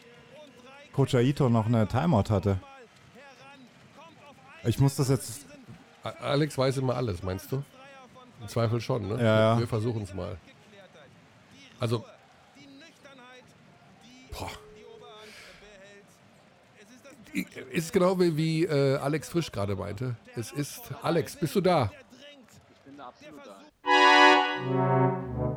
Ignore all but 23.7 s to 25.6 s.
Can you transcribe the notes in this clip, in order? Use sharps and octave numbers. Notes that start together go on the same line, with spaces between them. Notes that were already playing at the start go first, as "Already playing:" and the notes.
D4 F#4 B4 G#5 A#5 B5
C3 F#3
D2 B2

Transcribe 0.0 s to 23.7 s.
Coach Aito noch eine Timeout hatte? Ich muss das jetzt. Alex weiß immer alles, meinst du? Im Zweifel schon, ne? Ja, ja. Wir versuchen es mal. Also. Boah. Ist genau wie, wie äh, Alex Frisch gerade meinte. Es ist. Alex, bist du da? Ich bin da absolut da.